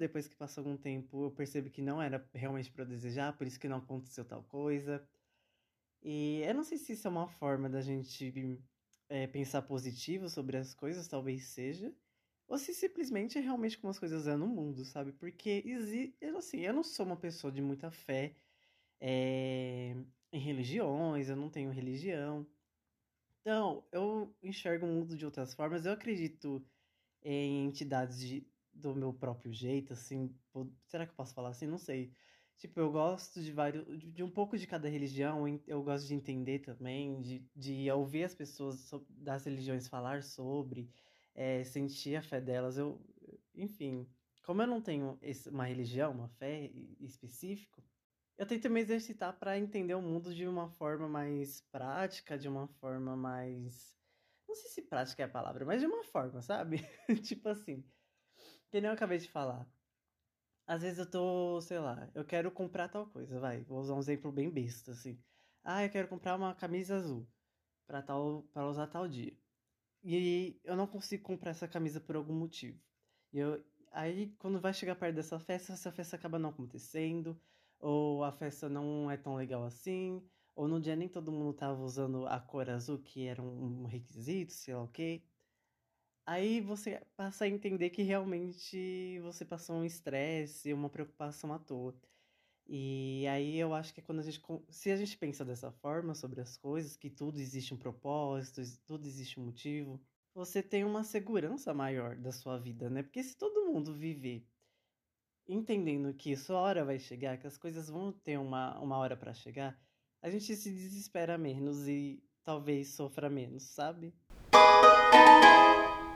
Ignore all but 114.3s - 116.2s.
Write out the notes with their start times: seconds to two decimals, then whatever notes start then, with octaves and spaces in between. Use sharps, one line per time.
114.53 G#4 B4 D#5 D6
114.83 G#4 B4 D#5
115.12 D#4 F#4 B4 D#5 A5
115.26 A5
115.42 E4 G#4 C5 D#5 G#5